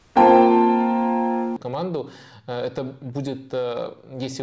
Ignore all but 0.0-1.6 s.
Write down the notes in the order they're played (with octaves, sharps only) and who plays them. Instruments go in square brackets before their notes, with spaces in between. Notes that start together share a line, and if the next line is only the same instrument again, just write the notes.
[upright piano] A#3 C4 F4 C5 G5 A5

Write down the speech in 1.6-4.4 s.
команду, э, это будет если